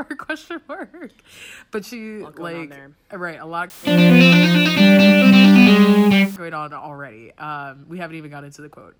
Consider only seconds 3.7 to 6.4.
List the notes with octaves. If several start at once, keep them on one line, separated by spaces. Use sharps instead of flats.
F3 D4
D4
B3
C4
D4
D#4
D4
D#4
G3 D4
D4
G3 C4
C4
D4
B3
G#3
G3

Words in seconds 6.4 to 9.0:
going on already um we haven't even got into the quote